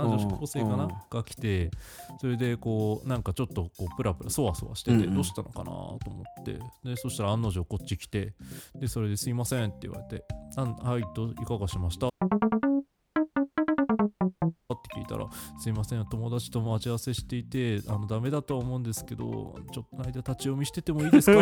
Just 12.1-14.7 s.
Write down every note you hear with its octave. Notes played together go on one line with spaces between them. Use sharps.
F#3
G#3
A3
A3
C#4
D#4
C#4
D#4
D#4
C#4
A3
G#3
F#3
E3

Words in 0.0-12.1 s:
うん女子高生かうんな？が来て、それでこう、なんかちょっとこう、プラプラ、そわそわしてて、うんうん。どうしたのかなと思って、で、そしたら案の定こっち来て、で、それですいませんって言われて、あんはい、どういかがしました？